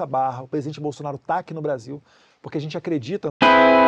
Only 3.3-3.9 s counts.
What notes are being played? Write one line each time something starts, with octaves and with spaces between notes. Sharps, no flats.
C4 E4 G#4 B4